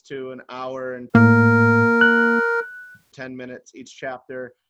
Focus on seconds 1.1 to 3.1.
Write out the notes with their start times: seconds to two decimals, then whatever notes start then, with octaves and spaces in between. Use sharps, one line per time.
1.15 A2 A#3 A#4
2.01 F#6